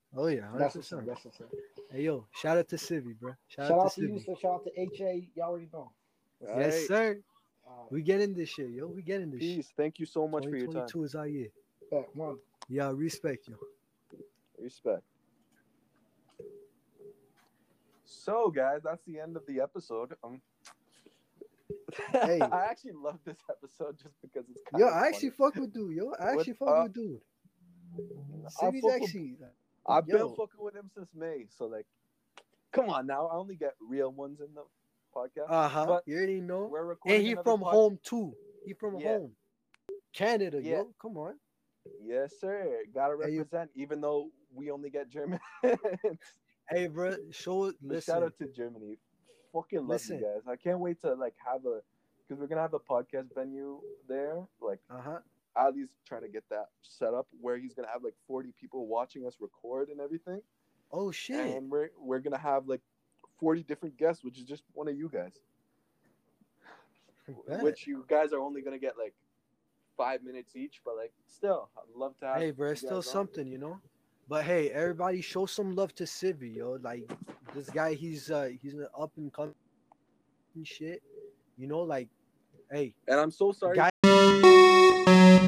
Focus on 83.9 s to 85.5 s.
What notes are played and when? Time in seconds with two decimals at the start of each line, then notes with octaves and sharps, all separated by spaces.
84.04 G3
84.43 F#4
85.07 F#3